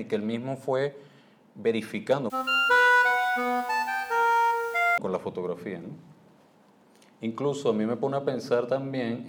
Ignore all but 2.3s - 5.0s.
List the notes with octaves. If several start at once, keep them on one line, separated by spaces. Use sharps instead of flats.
C4
F6
B4
F#5
B3
A5
G5
A#4
F5